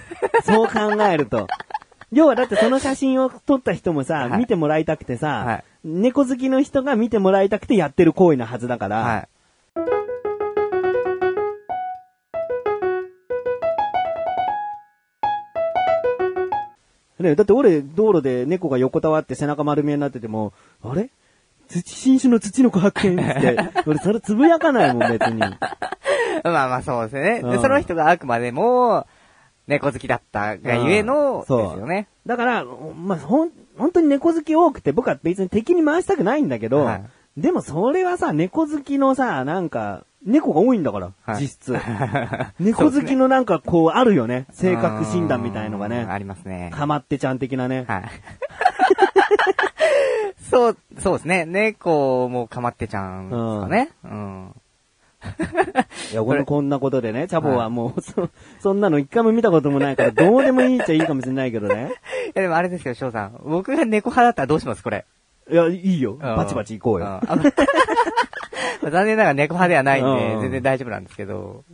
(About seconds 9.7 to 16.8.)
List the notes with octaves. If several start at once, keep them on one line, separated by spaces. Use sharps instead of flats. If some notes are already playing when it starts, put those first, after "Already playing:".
E4
B4
G#4
B4
G#4
G#4
G#4
F#4
F#4
B4
F#4
F#4
G#4
F#5
E5
B4
G#4
F#4
B4
B4
E5
G#5
F#5
E5
E5
F#5
F#5
G#5
G#5
E5
F#5
E5
B4
F#4
F#4
G#5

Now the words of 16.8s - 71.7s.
い。ね、だって俺、道路で猫が横たわって背中丸見えになってても、あれ？土、新種の土の子発見って、 俺それつぶやかないもん別に。まあまあそうですよね。うんでその人があくまでも、猫好きだったがゆえの、ですよね。だから、まあ、ほん、本当に猫好き多くて僕は別に敵に回したくないんだけど、はいでもそれはさ、猫好きのさ、なんか、猫が多いんだから、はい実質。猫好きのなんかこうあるよね。性格診断みたいのがうんあね。りますね。かまってちゃん的なね。はい。そう、そうですね。猫もかまってちゃうんですかね。うん。いや、これこんなことでね、 チャボはもう、そ、そんなの一回も見たこともないから、どうでもいいっちゃいいかもしれないけどね。いやでもあれですけど、翔さん。僕が猫派だったらどうしますこれ？いや、いいよ。うんバチバチ行こうよ。残念ながら猫派ではないんで、うん全然大丈夫なんですけど。